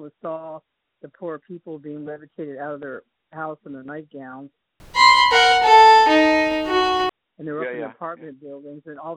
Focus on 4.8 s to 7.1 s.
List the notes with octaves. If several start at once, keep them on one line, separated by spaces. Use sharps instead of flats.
B5 C6
A#4 F#5
A4
D#4
F#4